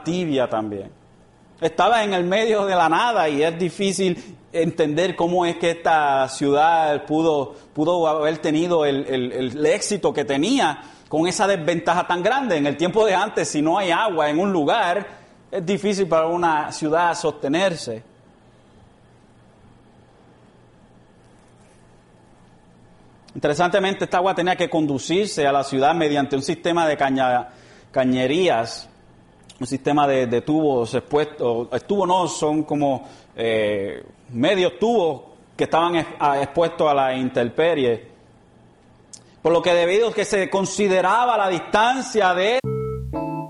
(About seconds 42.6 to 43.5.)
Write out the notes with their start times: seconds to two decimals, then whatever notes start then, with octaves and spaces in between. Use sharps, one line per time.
42.64 C2 A4
43.13 D#3 C#4 E4 A5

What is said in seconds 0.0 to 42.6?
tibia también. Estaba en el medio de la nada y es difícil entender cómo es que esta ciudad pudo, pudo haber tenido el, el, éxito que tenía con esa desventaja tan grande. En el tiempo de antes, si no hay agua en un lugar, es difícil para una ciudad sostenerse. Interesantemente, esta agua tenía que conducirse a la ciudad mediante un sistema de caña, cañerías un sistema de, tubos expuestos, tubos no, son como eh, medios tubos que estaban expuestos a la intemperie. Por lo que debido a que se consideraba la distancia de